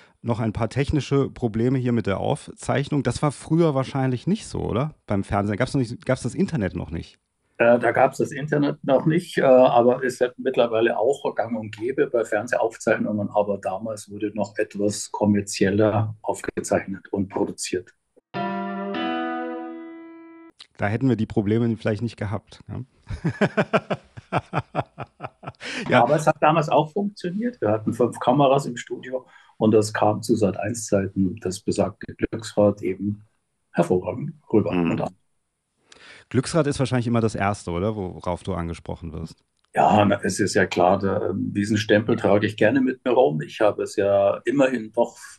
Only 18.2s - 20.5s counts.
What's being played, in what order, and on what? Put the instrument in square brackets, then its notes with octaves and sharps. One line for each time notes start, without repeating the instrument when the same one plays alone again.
[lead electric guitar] G3 [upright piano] F4
[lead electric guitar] B3 [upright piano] E4